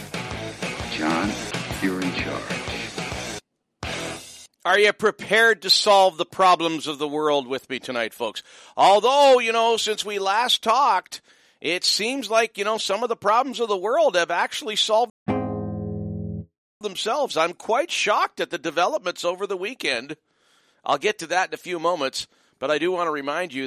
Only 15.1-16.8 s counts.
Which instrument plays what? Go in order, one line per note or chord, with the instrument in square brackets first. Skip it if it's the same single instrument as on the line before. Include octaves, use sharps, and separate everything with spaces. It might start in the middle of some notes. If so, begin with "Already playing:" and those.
[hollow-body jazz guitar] E2 G#2 G#3 C4 G5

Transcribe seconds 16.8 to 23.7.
themselves. I'm quite shocked at the developments over the weekend. I'll get to that in a few moments, but I do want to remind you